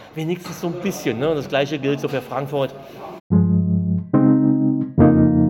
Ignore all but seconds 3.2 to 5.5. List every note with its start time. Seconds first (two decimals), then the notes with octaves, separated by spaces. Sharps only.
3.30 G2 F3 G#3
4.13 C#3 G#3 C4 D#4
4.98 F2 C#3 F3 A#3 D#4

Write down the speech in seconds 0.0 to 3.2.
wenigstens so ein bisschen. Ne? Das gleiche gilt so für Frankfurt.